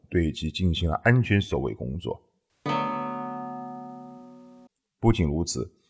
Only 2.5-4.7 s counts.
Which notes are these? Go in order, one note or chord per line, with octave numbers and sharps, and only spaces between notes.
D3 F#3 A3 B3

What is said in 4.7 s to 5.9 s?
不仅如此，